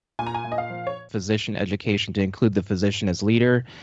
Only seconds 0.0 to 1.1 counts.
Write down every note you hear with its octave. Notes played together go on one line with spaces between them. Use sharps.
A#2 G#5
A#5
G#5
A#2
D#5
F5
F3
C#5